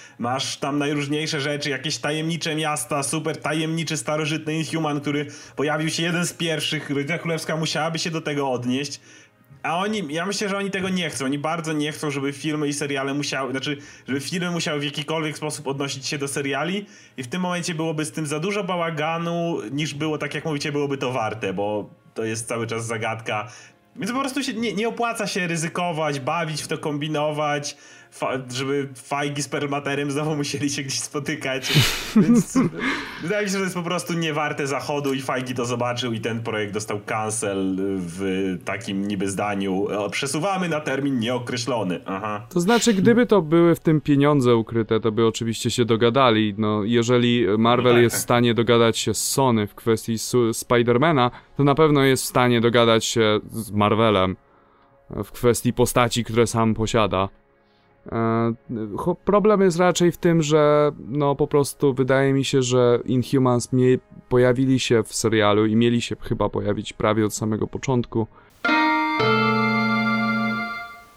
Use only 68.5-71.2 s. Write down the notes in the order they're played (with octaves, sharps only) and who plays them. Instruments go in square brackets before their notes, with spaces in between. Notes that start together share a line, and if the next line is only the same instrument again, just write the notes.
[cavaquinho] D#4 F5 [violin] D6 C7
[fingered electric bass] B2 A3 [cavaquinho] A4 [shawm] F5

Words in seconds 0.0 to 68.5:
Masz tam najróżniejsze rzeczy, jakieś tajemnicze miasta, super tajemniczy, starożytny Inhuman, który pojawił się jeden z pierwszych. Rodzina Królewska musiałaby się do tego odnieść. A oni, ja myślę, że oni tego nie chcą. Oni bardzo nie chcą, żeby filmy i seriale musiały, znaczy, żeby filmy musiały w jakikolwiek sposób odnosić się do seriali i w tym momencie byłoby z tym za dużo bałaganu, niż było, tak jak mówicie, byłoby to warte, bo to jest cały czas zagadka. Więc po prostu się nie, nie opłaca się ryzykować, bawić w to, kombinować żeby Fajgi z Perlmaterem znowu musieli się gdzieś spotykać. Więc wydaje mi się, że to jest po prostu niewarte zachodu i Fajgi to zobaczył i ten projekt dostał cancel w takim niby zdaniu. Przesuwamy na termin nieokreślony. Aha. To znaczy, gdyby to były w tym pieniądze ukryte, to by oczywiście się dogadali. No, jeżeli Marvel no tak. jest w stanie dogadać się z Sony w kwestii Spidermana, to na pewno jest w stanie dogadać się z Marvelem w kwestii postaci, które sam posiada. E, problem jest raczej w tym, że no po prostu wydaje mi się, że Inhumans pojawili się w serialu i mieli się chyba pojawić prawie od samego początku